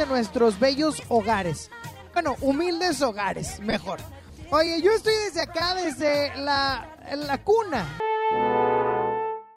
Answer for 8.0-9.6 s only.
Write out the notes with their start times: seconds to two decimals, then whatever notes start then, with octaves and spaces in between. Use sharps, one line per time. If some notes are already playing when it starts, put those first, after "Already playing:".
Already playing: A4
8.32 C#2 B2 G#3 B3
8.82 A4